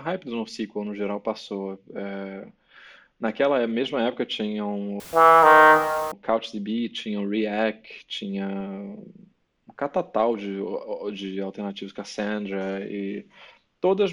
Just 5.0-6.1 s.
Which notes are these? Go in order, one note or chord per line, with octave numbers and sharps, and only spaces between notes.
E3
D#3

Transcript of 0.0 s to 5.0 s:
hype do NoSQL no geral passou. É, naquela mesma época tinham